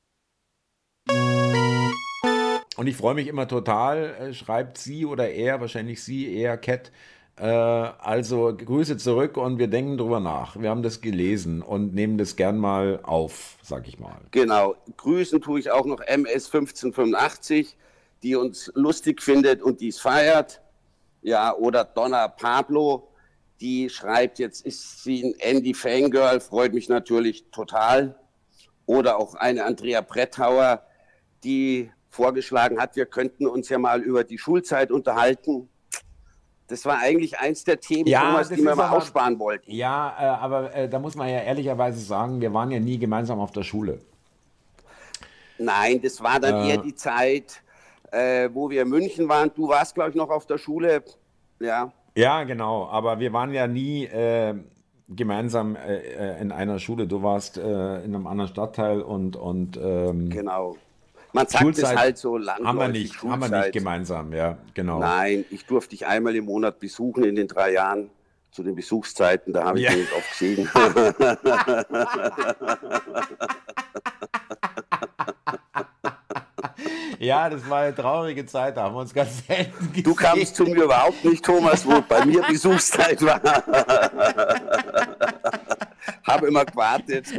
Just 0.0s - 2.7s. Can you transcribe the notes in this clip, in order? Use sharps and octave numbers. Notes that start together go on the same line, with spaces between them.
B2 C#5
A#4 B5
C#6
B3 A4 A6